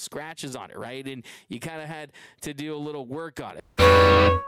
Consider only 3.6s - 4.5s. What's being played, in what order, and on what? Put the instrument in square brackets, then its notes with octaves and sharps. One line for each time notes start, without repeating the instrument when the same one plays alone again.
[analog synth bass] F2 [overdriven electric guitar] G#2 G3 [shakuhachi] B4 [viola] C#5